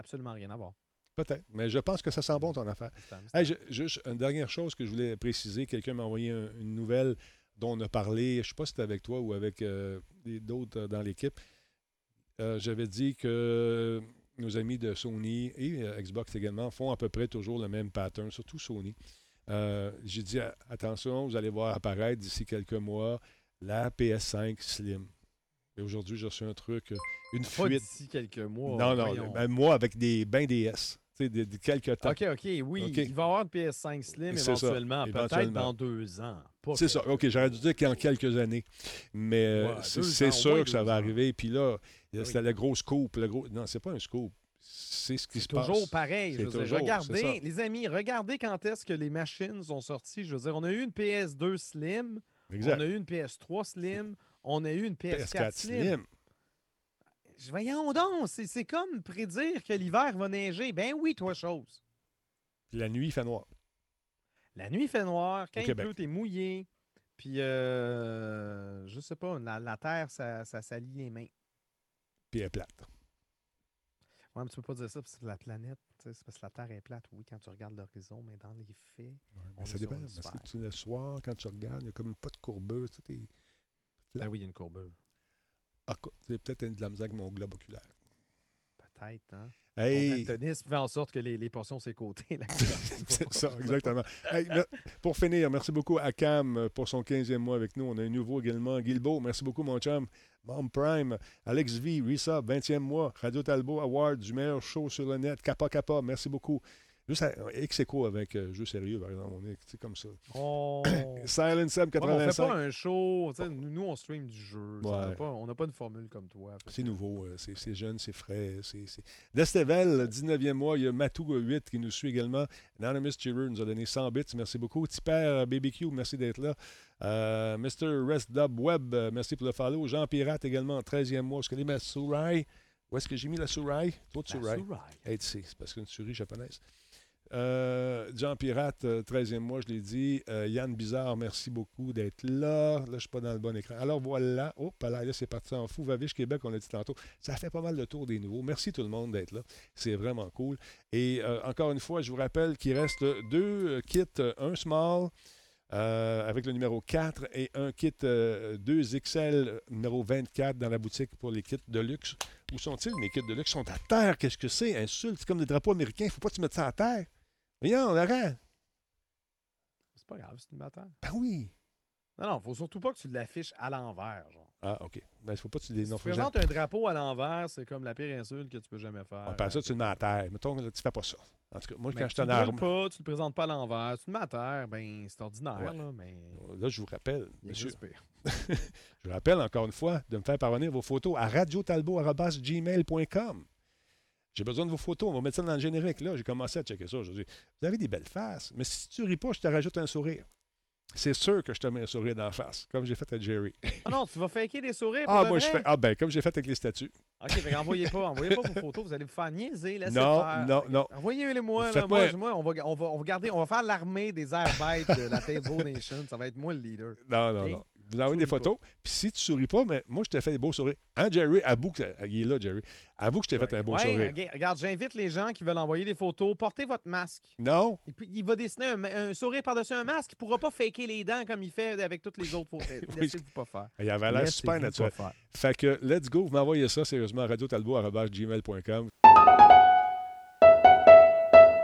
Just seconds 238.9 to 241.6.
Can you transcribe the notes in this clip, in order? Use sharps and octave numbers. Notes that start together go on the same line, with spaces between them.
A5
D#6
F#5
G#5
F#5
E5
F#5
E5
E5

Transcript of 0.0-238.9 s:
n'a absolument rien à voir. Peut-être, mais je pense que ça sent bon ton affaire. Hey, je- juste une dernière chose que je voulais préciser. Quelqu'un m'a envoyé un- une nouvelle dont on a parlé. Je ne sais pas si c'était avec toi ou avec euh, d'autres euh, dans l'équipe. Euh, J'avais dit que nos amis de Sony et euh, Xbox également font à peu près toujours le même pattern, surtout Sony. Euh, J'ai dit attention, vous allez voir apparaître d'ici quelques mois la PS5 Slim. Et aujourd'hui, j'ai reçu un truc, euh, une Pas fuite. d'ici quelques mois. non, non, ben, moi avec des bains tu sais, de, de quelques temps. OK, OK, oui. Il va y avoir une PS5 Slim éventuellement, peut-être dans deux ans. C'est ça. OK, j'aurais dû dire qu'en quelques années. Mais euh, Ouais, c'est sûr que ça va ans. arriver. Puis là, Oui. c'était le gros scoop. Le gros... Non, c'est pas un scoop. C'est ce qui se passe. Toujours pareil. Je veux toujours, regardez, les amis, regardez quand est-ce que les machines sont sorties. Je veux dire, on a eu une PS2 Slim, Exact. on a eu une PS3 Slim, on a eu une PS4, PS4 Slim. Slim. Je- Voyons donc, c'est c'est comme prédire que l'hiver va neiger. Ben oui, toi, chose. Puis la nuit, il fait noir. La nuit fait noir, quand il pleut, t'es mouillé. Puis, euh, je sais pas, la, la terre, ça, ça salit les mains. Puis elle est plate. Ouais, mais tu peux pas dire ça parce que la planète, c'est parce que la Terre est plate, oui, quand tu regardes l'horizon, mais dans les faits. on ça dépend. Parce que tu- le soir, quand tu regardes, il y a comme pas de courbure. Tu sais, t'es- Ben oui, il y a une courbure. Ah, c'est peut-être de la misère avec mon globe oculaire. Peut-être, hein? Hey! Fait en sorte que les, les portions. C'est ça, exactement. Hey, pour finir, merci beaucoup à Cam pour son 15e mois avec nous. On a un nouveau également. Guilbeault, merci beaucoup, mon chum. Mom Prime, Alex V, Resub, 20e mois. Radio Talbot Award, du meilleur show sur le net. Kappa Kappa, merci beaucoup. Juste à, ex avec euh, Jeu Sérieux, par exemple. On est c'est comme ça. On... Silent Sam Ouais, mais on fait 85. pas un show. Nous, nous, on stream du jeu. ça, On n'a pas, une formule comme toi. C'est nouveau, euh, c'est jeune, c'est frais. Destevel, 19e mois. Il y a Matou 8 qui nous suit également. Anonymous Cheerer nous a donné 100 bits. Merci beaucoup. Tipper BBQ, merci d'être là. Euh, Mr. Rest Dub Web, euh, merci pour le follow. Jean Pirate également, 13e mois. Je connais ma Surai. Où est-ce que j'ai mis la Surai? Toi, de Surai. Hey, c'est parce qu'une souris japonaise. Euh, Jean Pirate, euh, 13e mois, je l'ai dit. Euh, Yann Bizarre, merci beaucoup d'être là. Là, je suis pas dans le bon écran. Alors voilà. Oh, là, là c'est parti en fou. Vaviche Québec, on l'a dit tantôt. Ça fait pas mal de tour des nouveaux. Merci tout le monde d'être là. C'est vraiment cool. Et euh, encore une fois, je vous rappelle qu'il reste deux euh, kits, euh, un small. euh, avec le numéro 4 et un kit euh, 2XL euh, numéro 24 dans la boutique pour les kits de luxe. Où sont-ils, mes kits de luxe? Sont à terre. Qu'est-ce que c'est? Insulte. C'est comme des drapeaux américains. faut pas que tu mettes ça à terre. Viens, on arrête. C'est pas grave, c'est une bataille. Ben oui. Non, non, faut surtout pas que tu l'affiches à l'envers. genre. Ah, OK. Ben, il faut pas que tu les Si tu que présentes un drapeau à l'envers, c'est comme la pire insulte que tu peux jamais faire. j'aille- Après ça, tu le mets à terre. Mettons, là, tu fais pas ça. En tout cas, moi, Mais quand je tu suis le en brûles arme, pas, tu le présentes pas à l'envers, tu le mets à terre, ben c'est ordinaire, Ouais. là, mais là, je vous rappelle, il monsieur, je vous rappelle encore une fois de me faire parvenir vos photos à radiotalbot.gmail.com. J'ai besoin de vos photos. On va mettre ça dans le générique. Là, j'ai commencé à checker ça. Je dis, vous avez des belles faces, mais si tu ris pas, je te rajoute un sourire. C'est sûr que je te mets un sourire dans la face, comme j'ai fait avec Jerry. Ah non, tu vas faker des sourires pour Ah, de moi, je fais. Ah, ben, comme j'ai fait avec les statues. OK, fait envoyez pas, envoyez pas vos photos, vous allez vous faire niaiser, laissez Non, faire. non, non. Envoyez-les-moi, là. Faites-moi- Moi, moi, on, va, on, va, on va garder, on va faire l'armée des airbêtes de la Table Nation. Ça va être moi le leader. Non, non, non. Vous envoyez des photos. Puis si tu souris pas, mais moi, je t'ai fait des beaux sourires. Hein, Jerry? Avoue que. Il est là, Jerry. Avoue que je t'ai fait un beau Ouais, sourire. regarde, j'invite les gens qui veulent envoyer des photos, portez votre masque. Non? Et puis, il va dessiner un, un sourire par-dessus un masque. Il pourra pas faker les dents comme il fait avec toutes les autres photos. Laissez-vous pas faire. Il avait l'air super pas naturel. Fait que, let's go. Vous m'envoyez ça sérieusement à radiotalbot.gmail.com.